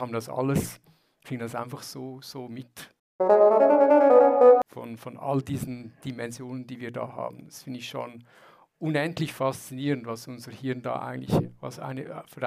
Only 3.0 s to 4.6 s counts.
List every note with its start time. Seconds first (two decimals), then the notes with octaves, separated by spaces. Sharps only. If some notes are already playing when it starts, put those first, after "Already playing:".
3.20 F#3
3.29 G#3
3.40 G#3
3.50 A3
3.60 C#4
3.70 D4
3.80 C#4
3.90 D4
4.00 C#4
4.10 B3
4.20 C#4
4.41 B3